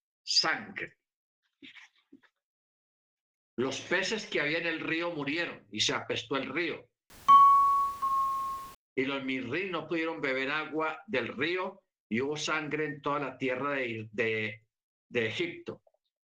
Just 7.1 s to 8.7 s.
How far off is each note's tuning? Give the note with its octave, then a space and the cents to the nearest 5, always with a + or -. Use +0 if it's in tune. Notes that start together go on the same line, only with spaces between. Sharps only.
C#6 +10
C#6 -40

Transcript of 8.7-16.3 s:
y los mirrí no pudieron beber agua del río, y hubo sangre en toda la tierra de, de, de Egipto.